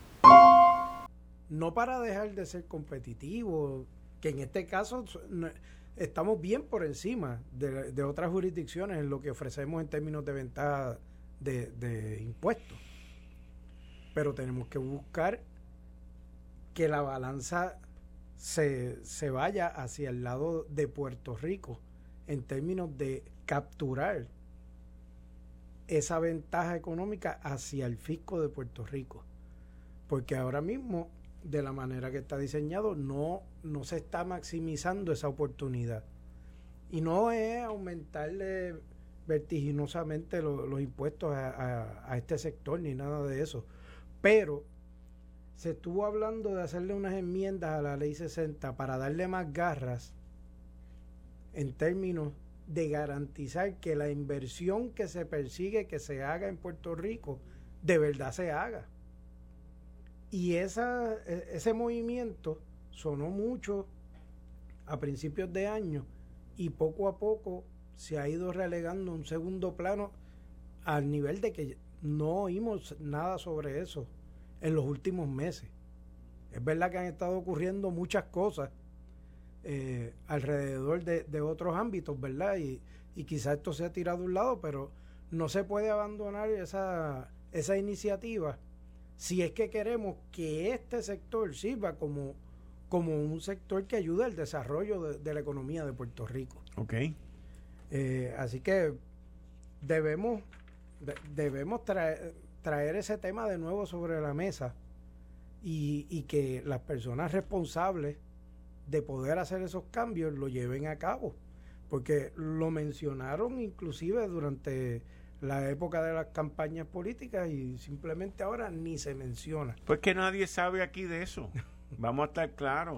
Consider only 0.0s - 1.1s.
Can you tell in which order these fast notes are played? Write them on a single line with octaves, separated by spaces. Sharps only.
C6 C#6 F5